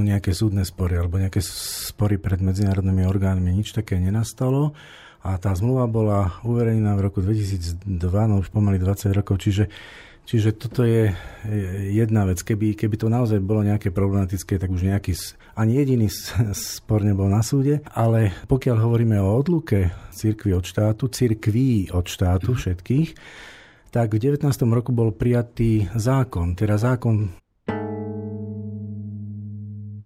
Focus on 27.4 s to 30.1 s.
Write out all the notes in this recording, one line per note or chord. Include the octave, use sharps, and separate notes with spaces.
G#2 A3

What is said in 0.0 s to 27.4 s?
nejaké súdne spory alebo nejaké spory pred medzinárodnými orgánmi. Nič také nenastalo a tá zmluva bola uverejnená v roku 2002, no už pomaly 20 rokov, čiže Čiže toto je jedna vec. Keby, keby to naozaj bolo nejaké problematické, tak už nejaký, ani jediný spor nebol na súde, ale pokiaľ hovoríme o odluke cirkvi od štátu, cirkví od štátu všetkých, tak v 19. roku bol prijatý zákon, teda zákon